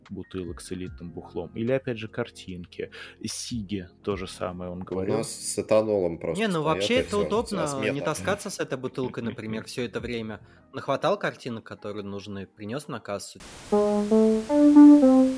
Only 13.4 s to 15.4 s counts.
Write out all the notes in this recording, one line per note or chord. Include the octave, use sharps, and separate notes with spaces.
G#3
A3
D4
D4
C4